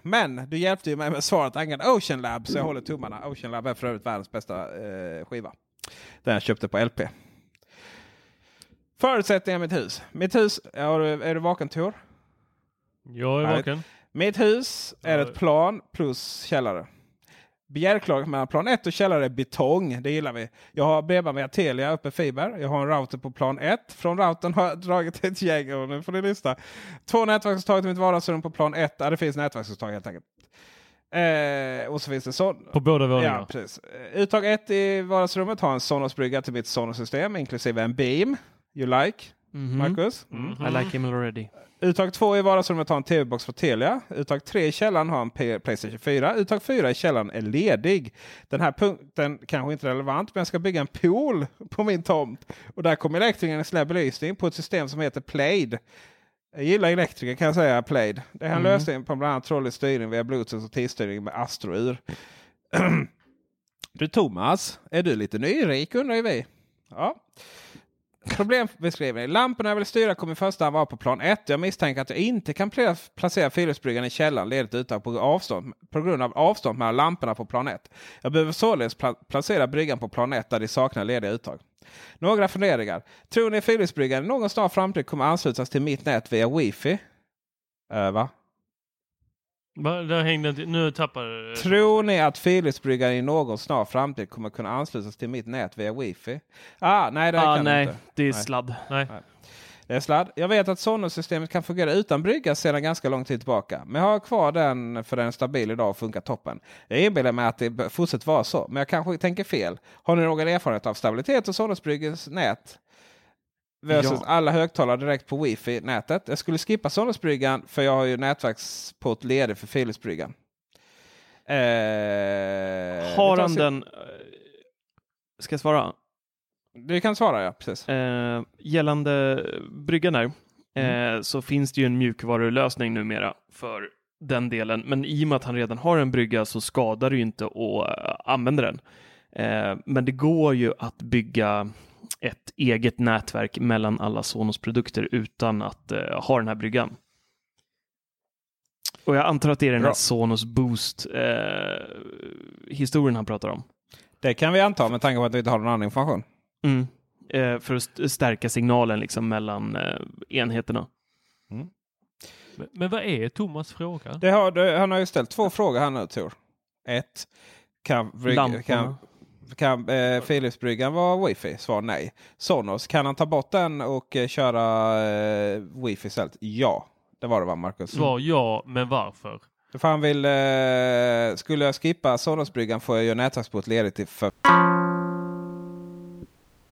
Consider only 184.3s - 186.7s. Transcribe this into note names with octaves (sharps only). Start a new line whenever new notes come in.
F3 C#4 B5 C#6 B6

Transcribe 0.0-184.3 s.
Men du hjälpte ju mig med svaret angående Ocean Lab. Så jag håller tummarna. Ocean Lab är för övrigt världens bästa eh, skiva. Den jag köpte på LP. Förutsättningar mitt hus. Mitt hus, är du, är du vaken Tor? Jag är vaken. Mitt hus är ett plan plus källare. Begärklaget mellan plan 1 och källare är betong. Det gillar vi. Jag har bredband via Telia uppe fiber. Jag har en router på plan 1. Från routern har jag dragit ett gäng. Och nu får ni lyssna. Två nätverksuttag till mitt vardagsrum på plan 1. Ja, det finns nätverksuttag helt enkelt. Eh, och så finns det så. På båda våningarna. Ja, precis. Eh, Uttag 1 i vardagsrummet har en Sonos-brygga till mitt Sonos-system inklusive en Beam. You like? Mhm. Marcus? I like him already. Uttag 2 i vardagsrummet har en tv-box från Telia. Uttag 3 i källaren har en Playstation 4. Uttag 4 i källaren är ledig. Den här punkten kanske inte är relevant men jag ska bygga en pool på min tomt. Och där kommer elektrikern installera belysning på ett system som heter Plaid. Jag gillar elektriker kan jag säga, Plaid. Det är en Mm. lösning på bland annat trådlös styrning via Bluetooth och tidsstyrning med Astrour. du Thomas, är du lite nyrik undrar ju vi. Ja. Problembeskrivning. Lamporna jag vill styra kommer i första hand vara på plan 1. Jag misstänker att jag inte kan placera Philipsbryggan i källaren ledigt uttag på, avstånd, på grund av avstånd mellan lamporna på plan 1. Jag behöver således pla- placera bryggan på plan 1 där de saknar lediga uttag. Några funderingar. Tror ni Philipsbryggan i någon snar framtid kommer anslutas till mitt nät via wifi? Äh, va? Där hängde inte, nu tappar Tror ni att Philipsbryggan i någon snar framtid kommer kunna anslutas till mitt nät via wifi? Ah, nej, det ah, kan nej, inte. det är Nej. sladd. Nej. Det är sladd. Jag vet att Sonos-systemet kan fungera utan brygga sedan ganska lång tid tillbaka. Men jag har kvar den för den är stabil idag och funkar toppen. Jag inbillar mig att det fortsätter vara så. Men jag kanske tänker fel. Har ni någon erfarenhet av stabilitet och Sonos-bryggens nät? Versus Ja. alla högtalare direkt på wifi-nätet. Jag skulle skippa Sonos-bryggan för jag har ju nätverksport ledig för Philips-bryggan. Eh, Har han den... eh, Ska jag svara? Du kan svara ja, precis. Eh, gällande bryggan där, Mm. eh, så finns det ju en mjukvarulösning numera för den delen. Men i och med att han redan har en brygga så skadar det ju inte att eh, använda den. Eh, men det går ju att bygga ett eget nätverk mellan alla Sonos-produkter utan att eh, ha den här bryggan. Och jag antar att det är den Bra. här Sonos Boost-historien han pratar om. Det kan vi anta med tanke på att vi inte har någon annan information. Mm. Eh, för att st- stärka signalen liksom mellan eh, enheterna. Men, men vad är Thomas fråga? Det har, det, han har ju ställt två frågor här nu Tor. Ett. Kan, kan, kan eh, Philipsbryggan vara wifi? Svar nej. Sonos, kan han ta bort den och eh, köra eh, wifi istället? Ja. Det var det va Marcus? Svar ja, men varför? För han vill, eh, skulle jag skippa Sonos-bryggan får jag göra nätverksport ledigt till- för